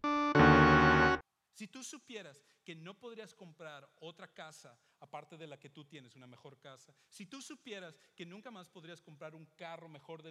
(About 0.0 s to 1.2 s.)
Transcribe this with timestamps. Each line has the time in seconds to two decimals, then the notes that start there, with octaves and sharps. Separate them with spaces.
0.04 D4
0.35 D#2 D3 C#4 F#4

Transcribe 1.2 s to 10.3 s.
si tú supieras que no podrías comprar otra casa aparte de la que tú tienes, una mejor casa, si tú supieras que nunca más podrías comprar un carro mejor de